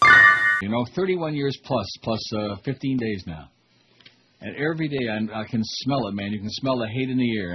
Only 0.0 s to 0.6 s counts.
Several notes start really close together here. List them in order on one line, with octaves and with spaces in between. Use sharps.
D6 C7 A6 F#6 A#6